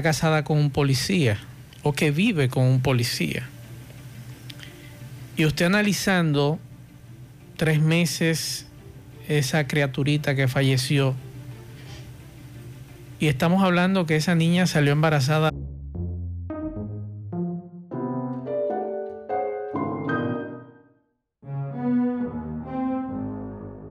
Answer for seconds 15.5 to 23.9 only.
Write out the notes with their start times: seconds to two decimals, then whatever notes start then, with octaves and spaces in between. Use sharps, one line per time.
15.51 C#2
15.95 F2
16.50 D#4
16.63 E1
16.76 G#2
17.33 F3
17.91 C3 B3 C4
18.45 G#4 A#4 D5
18.70 A3 G4 D5 F#5
19.29 G#4 C5 C#5 F#5
19.73 G#1 C#2 A3 C6
20.06 A1 B2 D4 A#4 D#6 G6
21.45 C#3
21.75 B3
22.27 D#2
22.66 C4
23.06 G#1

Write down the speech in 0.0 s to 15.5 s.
casada con un policía o que vive con un policía. Y usted analizando tres meses esa criaturita que falleció, y estamos hablando que esa niña salió embarazada